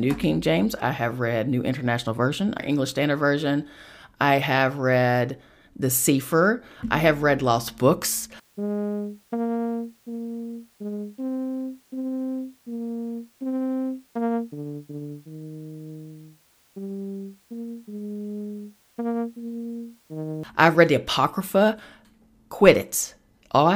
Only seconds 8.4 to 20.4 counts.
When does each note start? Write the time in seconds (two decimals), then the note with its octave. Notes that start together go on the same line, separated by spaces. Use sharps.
8.58 G#3
9.33 A#3
10.07 A#3
10.81 G#3
11.18 C4
11.93 C4
12.67 A#3
13.42 C4
14.15 A#3
14.52 D3
14.89 D3
15.27 D#3
16.76 G3
17.51 A#3
17.88 G#3
18.98 A#3
19.37 A#3
20.11 D#3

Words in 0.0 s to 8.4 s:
New King James. I have read New International Version, English Standard Version. I have read the Sefer. I have read lost books.